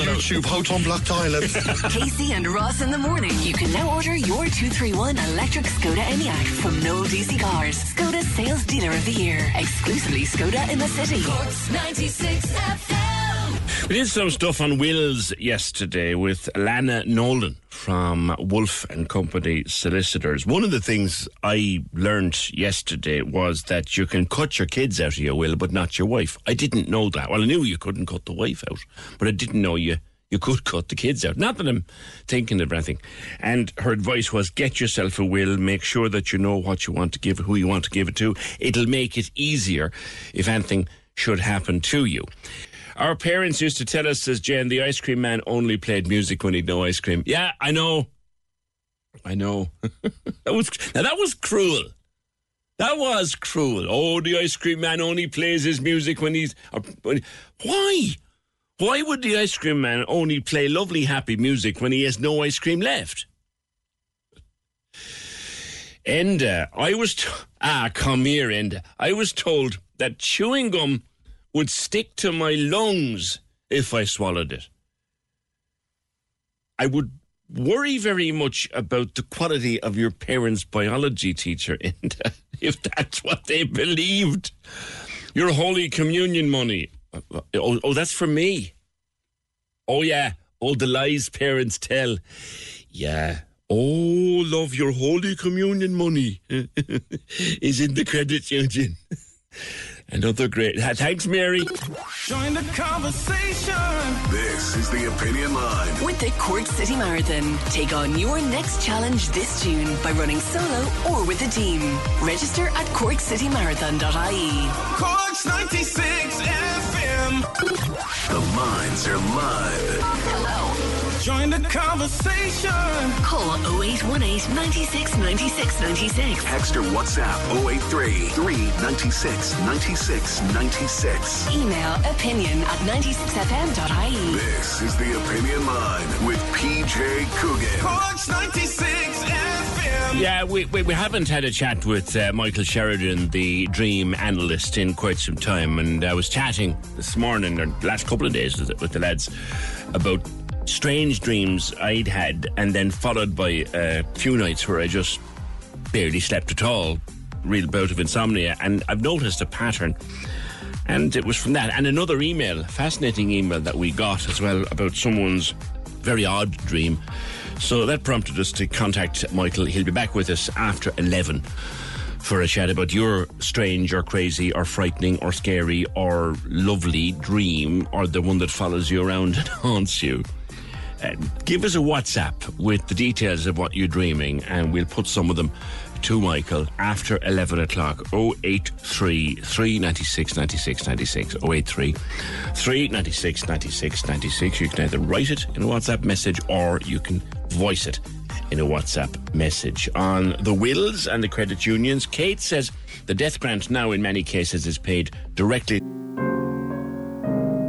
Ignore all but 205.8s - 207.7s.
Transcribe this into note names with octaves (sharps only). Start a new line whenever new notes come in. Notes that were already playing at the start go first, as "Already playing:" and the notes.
Already playing: C3 F#3
D#2 C#3 F#3 C5
C#5
C2 C3 D#3 G#3 D#5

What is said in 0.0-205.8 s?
going YouTube, how to unblock toilets. Casey and Ross in the morning. You can now order your 231 electric Skoda Enyaq from Noel DC Cars. Skoda Sales Dealer of the Year. Exclusively Skoda in the city. Cork's 96 FM. We did some stuff on wills yesterday with Lana Nolan from Wolf and Company Solicitors. One of the things I learned yesterday was that you can cut your kids out of your will, but not your wife. I didn't know that. Well, I knew you couldn't cut the wife out, but I didn't know you you could cut the kids out. Not that I'm thinking of anything. And her advice was get yourself a will, make sure that you know what you want to give, who you want to give it to. It'll make it easier if anything should happen to you. Our parents used to tell us, says Jen, the ice cream man only played music when he'd no ice cream. Yeah, I know. I know. that was now that was cruel. That was cruel. Oh, the ice cream man only plays his music when he's. Why? Why would the ice cream man only play lovely, happy music when he has no ice cream left? Enda, I was t- ah, come here, Enda. I was told that chewing gum would stick to my lungs if I swallowed it. I would worry very much about the quality of your parents' biology teacher, Enda, if that's what they believed. Your Holy Communion money. Oh, oh, that's for me. Oh, yeah. All the lies parents tell. Yeah. Oh, love, your Holy Communion money is in the credit union. And another great. Thanks, Mary. Join the conversation. This is the Opinion Line. With the Cork City Marathon, take on your next challenge this June by running solo or with a team. Register at corkcitymarathon.ie. Cork's 96 FM. FM. The lines are live. Hello. Join the conversation. Call 0818 96 96 96. Text or WhatsApp 083 396 96 96. Email opinion at 96fm.ie. This is the Opinion Line with PJ Coogan. Corks 96 FM. Yeah, we, we, we haven't had a chat with uh, Michael Sheridan, the dream analyst, in quite some time. And I was chatting this morning, or last couple of days, with with the lads about strange dreams I'd had, and then followed by a few nights where I just barely slept at all, real bout of insomnia. And I've noticed a pattern. And it was from that. And another email, fascinating email that we got as well about someone's very odd dream. So that prompted us to contact Michael. He'll be back with us after 11 for a chat about your strange or crazy or frightening or scary or lovely dream or the one that follows you around and haunts you. Uh, give us a WhatsApp with the details of what you're dreaming, and we'll put some of them to Michael after 11 o'clock. 083 396 96 96. 083 396 96 96. You can either write it in a WhatsApp message or you can voice it in a WhatsApp message. On the wills and the credit unions, Kate says the death grant now in many cases is paid directly